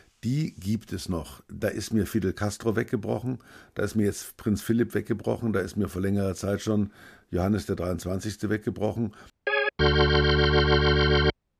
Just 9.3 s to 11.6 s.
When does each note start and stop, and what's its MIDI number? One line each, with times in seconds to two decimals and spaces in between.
9.47 9.68 68
9.47 9.68 73
9.47 9.68 80
9.79 11.30 38
9.79 11.30 50
9.79 11.30 66
9.79 11.30 84
9.79 11.30 89
9.79 11.30 91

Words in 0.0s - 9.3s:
die gibt es noch. Da ist mir Fidel Castro weggebrochen, da ist mir jetzt Prinz Philipp weggebrochen, da ist mir vor längerer Zeit schon Johannes der 23. weggebrochen.